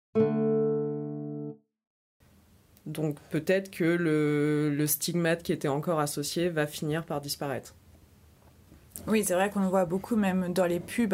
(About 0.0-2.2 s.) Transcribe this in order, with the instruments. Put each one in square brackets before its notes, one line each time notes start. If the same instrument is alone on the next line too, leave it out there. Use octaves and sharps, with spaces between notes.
[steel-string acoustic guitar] D3 A3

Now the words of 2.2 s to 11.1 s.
Donc peut-être que le, le stigmate qui était encore associé va finir par disparaître. Oui, c'est vrai qu'on le voit beaucoup, même dans les pubs.